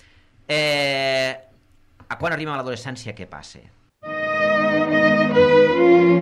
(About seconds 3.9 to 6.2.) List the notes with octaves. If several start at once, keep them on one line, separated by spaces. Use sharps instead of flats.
D#3 G#3 B3 D#4 D#5
D#5
B4
F3 A#3 C#4 F4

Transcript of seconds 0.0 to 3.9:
Eh, a quan arribem a l'adolescència, què passa?